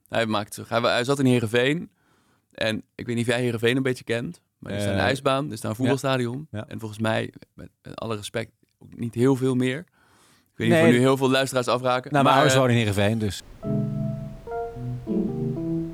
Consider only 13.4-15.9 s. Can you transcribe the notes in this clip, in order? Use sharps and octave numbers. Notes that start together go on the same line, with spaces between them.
B2 D3 G#3 E5
A#4 F5
B2
F#3 G#3 A3 E4
C3 D#3 A#3 G4
E3 E4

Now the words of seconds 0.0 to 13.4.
hij, maakt zich, hij, hij, zat in Heerenveen. En ik weet niet of jij Heerenveen een beetje kent. Maar er is uh, een ijsbaan, er is daar een voetbalstadion. Ja. Ja. En volgens mij, met alle respect, ook niet heel veel meer. Ik weet niet of we nu heel veel luisteraars afraken. Nou, maar mijn ouders wonen in Heerenveen, dus...